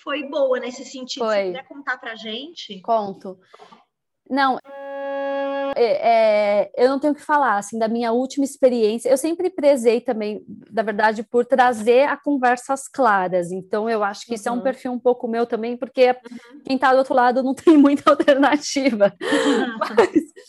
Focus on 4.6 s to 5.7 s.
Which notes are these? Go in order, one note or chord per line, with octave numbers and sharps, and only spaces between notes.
C#4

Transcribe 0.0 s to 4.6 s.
foi boa nesse sentido. Foi. Se puder contar para gente. Conto. Não,